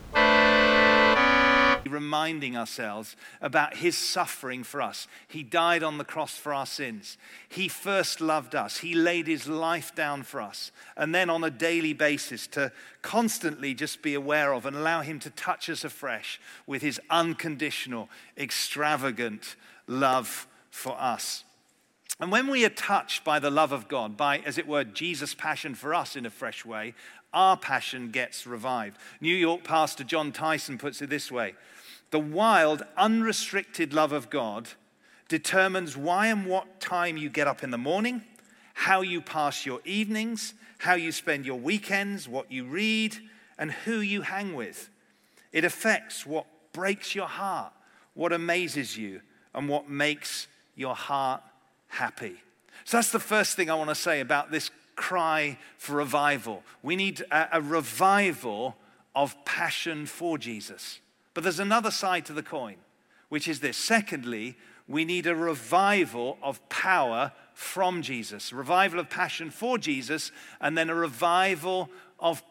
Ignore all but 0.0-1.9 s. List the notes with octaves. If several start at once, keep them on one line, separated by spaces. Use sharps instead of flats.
A3 D4 B4 C5
B3 C#4 D5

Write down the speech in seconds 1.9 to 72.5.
reminding ourselves about his suffering for us. He died on the cross for our sins. He first loved us. He laid his life down for us. And then on a daily basis to constantly just be aware of and allow him to touch us afresh with his unconditional, extravagant love for us. And when we are touched by the love of God, by, as it were, Jesus' passion for us in a fresh way, our passion gets revived. New York pastor Jon Tyson puts it this way The wild, unrestricted love of God determines why and what time you get up in the morning, how you pass your evenings, how you spend your weekends, what you read, and who you hang with. It affects what breaks your heart, what amazes you, and what makes your heart happy. So that's the first thing I want to say about this cry for revival. We need a, a revival of passion for Jesus. But there's another side to the coin, which is this. Secondly, we need a revival of power from Jesus, revival of passion for Jesus, and then a revival of